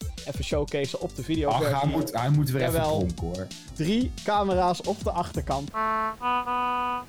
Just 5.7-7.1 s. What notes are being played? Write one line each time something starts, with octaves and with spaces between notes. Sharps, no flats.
A3
B3
B3